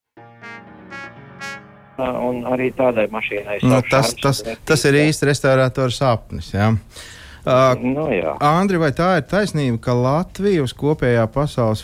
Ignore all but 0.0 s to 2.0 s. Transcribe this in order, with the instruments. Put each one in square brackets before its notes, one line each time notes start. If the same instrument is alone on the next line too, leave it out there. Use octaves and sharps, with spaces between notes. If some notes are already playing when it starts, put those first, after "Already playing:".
[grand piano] A#2 A#3
[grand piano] G#2 G#3 [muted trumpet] A#3
[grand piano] F#2 F#3
D#2 D#3
F#2 F#3
[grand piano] A#1 A#2 [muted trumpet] C#4
[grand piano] A#1 A#2
C#2 C#3
F#2 F#3
[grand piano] G#2 G#3 [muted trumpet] C#4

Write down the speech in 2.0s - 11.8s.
uh, un arī tādai mašīnai nu, tas, tas, tas ir īsti restaurātora sapnis. Jā. Uh, nu, jā. Andri, vai tā ir taisnība, ka Latvija uz kopējā pasaules